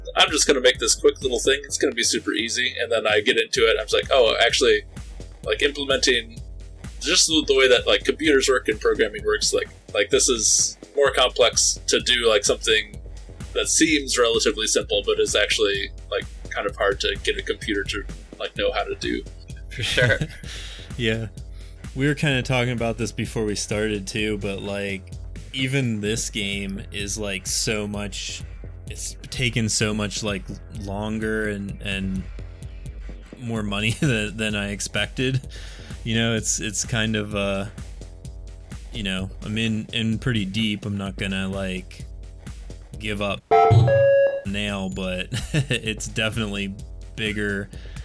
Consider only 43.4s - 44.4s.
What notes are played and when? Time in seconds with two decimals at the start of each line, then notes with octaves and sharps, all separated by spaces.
43.51 A4 F5 G5
43.71 G#2 B2
43.88 C#5